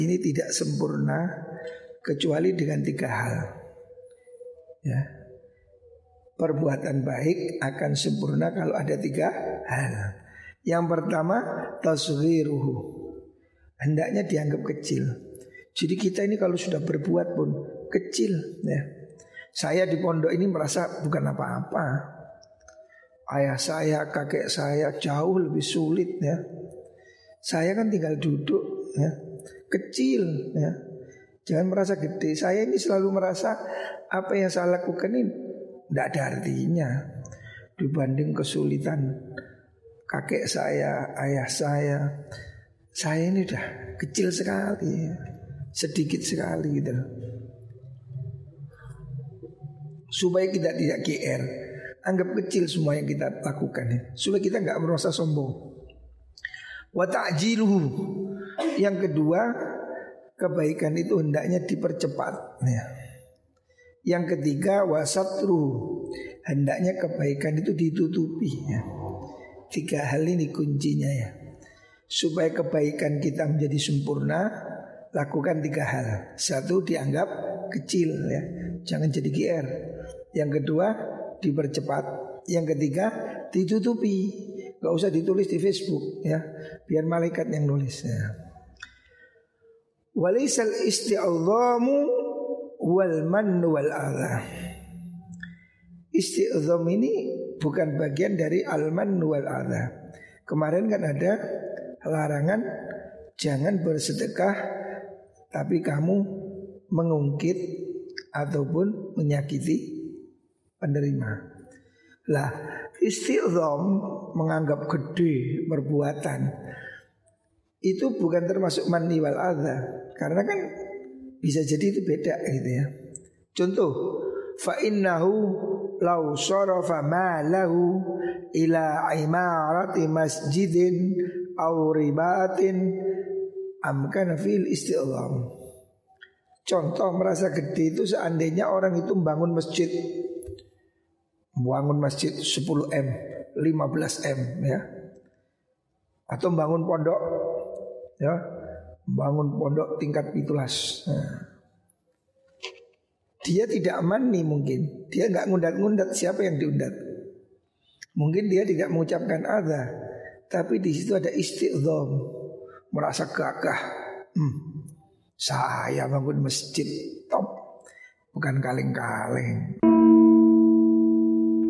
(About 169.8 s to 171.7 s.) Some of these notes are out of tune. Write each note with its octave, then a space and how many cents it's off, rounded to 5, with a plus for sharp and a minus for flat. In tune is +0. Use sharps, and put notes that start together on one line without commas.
A#3 -45 E4 -15